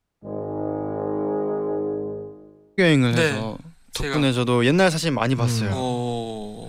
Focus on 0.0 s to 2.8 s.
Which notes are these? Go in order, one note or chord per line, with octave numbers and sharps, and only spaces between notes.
G#1 G#2 G#3